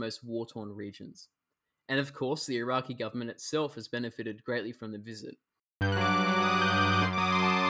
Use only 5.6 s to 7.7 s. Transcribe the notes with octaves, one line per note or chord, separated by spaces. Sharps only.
G2 G6
F#6
F#3 D6
G2 D6
F#3
G2 D#6
F#6
F#3 G6
G2 G6
F#6
F#3
D6
F#2 C6
D6
F#3 D#6
D6
F#2 C6
A5
F#3 C6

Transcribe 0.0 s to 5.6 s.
most war torn regions. And of course, the Iraqi government itself has benefited greatly from the visit,